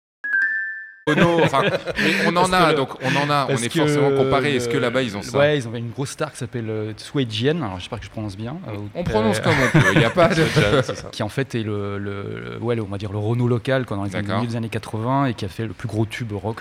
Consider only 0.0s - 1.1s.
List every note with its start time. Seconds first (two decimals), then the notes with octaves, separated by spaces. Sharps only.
0.24 G#6
0.33 G6
0.42 A6